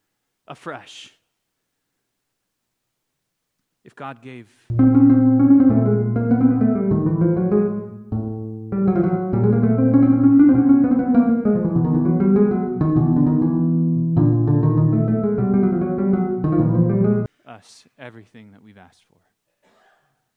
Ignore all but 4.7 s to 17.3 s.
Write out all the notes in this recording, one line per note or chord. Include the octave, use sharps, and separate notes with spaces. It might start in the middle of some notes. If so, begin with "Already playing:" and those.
Already playing: A#2
C4
C#4
C4
C#4
C#4
C4
A#2 A3
G#3
A#3
B3
C4
B3
A3
G3
A2 D#3
E3
F3
F#3
G#3
A2
G3
F#3
F3
F#3
A#2 G3
G#3
A#3
A3
C4
C#4
C4
C#4
C#4
D4
C4
B2 C#4
C#4
B3
C4
B3
A#3
A#3
G#3
F3
E3
B2
D#3
E3
F#3
G3
G#3
F#3
D#3
B2 E3
D3
D#3
E3
A#2 D3
D3
D#3
D#3
A3
A3
G#3
B2 G3
G3
F#3
F3
F#3
G3
F#3
D#3
F3
A#2 E3
F3
G3
G#3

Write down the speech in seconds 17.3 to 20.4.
us everything that we've asked for?